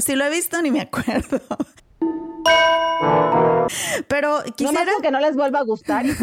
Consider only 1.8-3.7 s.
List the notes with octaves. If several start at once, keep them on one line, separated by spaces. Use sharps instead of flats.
E4
E5 B5 G6 C#7
A#2 D3 E3
B2 E3 A#3 A#5